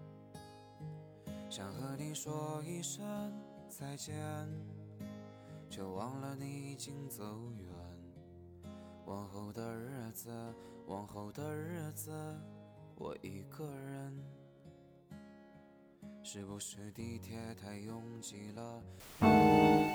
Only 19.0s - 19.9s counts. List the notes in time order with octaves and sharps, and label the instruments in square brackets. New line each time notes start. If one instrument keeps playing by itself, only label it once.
[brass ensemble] D2 D#3 G#3 [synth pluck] G2 A3 [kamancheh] F#5 A5